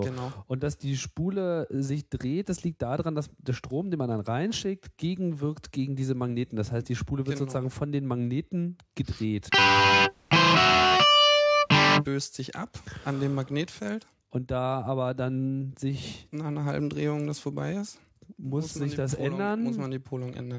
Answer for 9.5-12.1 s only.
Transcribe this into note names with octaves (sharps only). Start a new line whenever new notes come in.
G4 B4
E3 C5
F#4 E5
D5
D3 G3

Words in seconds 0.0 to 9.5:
Genau. Und dass die Spule sich dreht, das liegt daran, dass der Strom, den man dann reinschickt, gegenwirkt gegen diese Magneten. Das heißt, die Spule wird Genau. sozusagen von den Magneten gedreht.